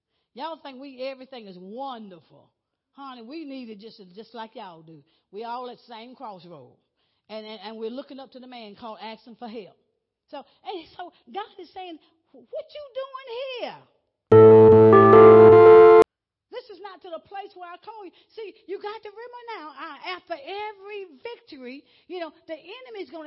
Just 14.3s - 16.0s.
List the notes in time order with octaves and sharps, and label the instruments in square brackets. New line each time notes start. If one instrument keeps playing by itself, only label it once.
[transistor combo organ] A2 [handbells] A4
[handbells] A4
[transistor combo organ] A2
[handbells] G4
[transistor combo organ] F4 [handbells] A4
[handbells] A4
[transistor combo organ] F4
[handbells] A4